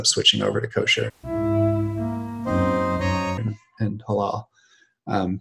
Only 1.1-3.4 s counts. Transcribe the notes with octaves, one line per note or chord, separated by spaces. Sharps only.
G#2 E4
A#3
F#2 C4 D#4 C5
F#2 C#5 D#5 A#5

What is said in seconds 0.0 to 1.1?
up switching over to kosher